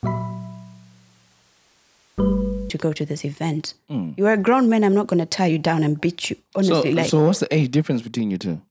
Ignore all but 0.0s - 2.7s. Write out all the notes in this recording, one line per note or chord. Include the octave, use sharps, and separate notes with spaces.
A#2 F#3 E5 B5
G1 G3 A3 B4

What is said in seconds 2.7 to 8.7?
to go to this event. Mm. You're a grown man. I'm not going to tie you down and beat you. So, Honestly, like, so what's the age difference between you two?